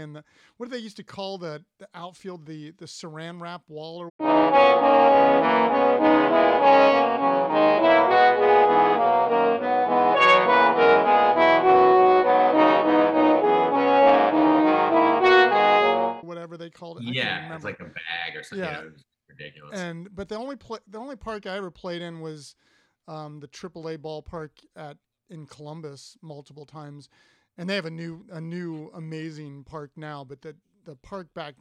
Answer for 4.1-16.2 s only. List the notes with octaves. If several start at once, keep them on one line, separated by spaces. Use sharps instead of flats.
E2 C#3 E3 D#4
A#2 F#3 B3 C#4
D#2 D#3 A#3 C#4
E2 C#3 G#3 B3
F#2 E3 A#3
B2 G#3 B3 C#4
E2 C#3 G#3 B3 D#4
A#2 G#3 B3 E4
F#2 D#3 G#3 C#4
B2 A#3
E2 C#3 F#3 C#4
D#2 D#3 G#3 D#4
B2 F#3 A#3 E4
B2 G#3 B3 F#4
A#2 G#3 B3 G#4
G#2 E3 B3
B2 F#3 A#3
F#2 D#3 A#3 A#4
G#2 F#3 B3
G#2 E3 G#3 B3
E2 B2 F#3 C#5
E2 C#3 E3 A#3 B4
F#2 E3 G#3 B3 A#4
A#2 G#3 B3 G#4
E2 B2 F#3 B3 E4
F#2 E3 B3 F#4
G#2 F#3 B3
G#2 F#3 B3
D#2 C#3 F#3 D#4
G#2 E3 B3 D#4
A#2 F#3 B3 D#4
F#2 E3 B3 G#4
B2 F#3 B3 C#4
G#2 F#3 A#3
D#2 C#3 E3 D#4
G#2 D#3 F#3
G#2 D#3 A#3 E4
B2 A#3 F#4
G#2 D#3 G#3 B3 G#4
A#2 F#3 A#3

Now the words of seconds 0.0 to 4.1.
in the what do they used to call the, the outfield the the saran wrap wall or